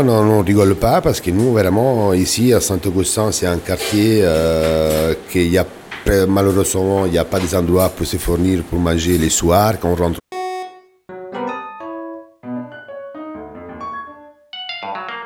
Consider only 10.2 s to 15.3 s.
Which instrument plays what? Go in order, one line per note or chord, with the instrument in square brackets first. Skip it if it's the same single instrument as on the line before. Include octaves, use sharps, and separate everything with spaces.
[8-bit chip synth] F#4
[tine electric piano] F#3
G3 B3 C4 G4 A#4 B4
A5 D#6
E4 C#5
[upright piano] B2
D4
F#6
C#5
D#4
D2
F2
D#2
C#6
G#6
D4
[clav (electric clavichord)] F#5
F5
G2
F#3
A#3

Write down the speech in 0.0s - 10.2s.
on ne rigole pas, parce que nous, vraiment, ici, à Saint-Augustin, c'est un quartier euh, qu'il y a malheureusement, il n'y a pas des endroits pour se fournir pour manger les soirs quand on rentre